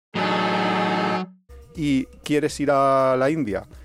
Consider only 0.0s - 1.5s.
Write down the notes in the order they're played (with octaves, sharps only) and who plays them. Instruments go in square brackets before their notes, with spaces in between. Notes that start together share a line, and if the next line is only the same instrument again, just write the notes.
[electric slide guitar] A2 E3 D4 [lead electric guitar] F#3 [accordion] D#4 G#4 A4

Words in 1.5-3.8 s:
y quieres ir a la India